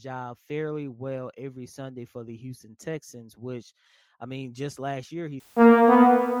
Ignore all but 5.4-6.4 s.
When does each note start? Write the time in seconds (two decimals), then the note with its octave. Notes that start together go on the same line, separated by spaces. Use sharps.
5.58 A#3
5.89 B3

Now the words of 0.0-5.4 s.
job fairly well every Sunday for the Houston Texans, which I mean, just last year he